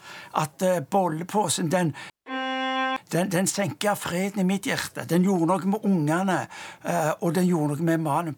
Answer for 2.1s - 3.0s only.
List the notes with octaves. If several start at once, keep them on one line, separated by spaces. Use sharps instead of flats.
C4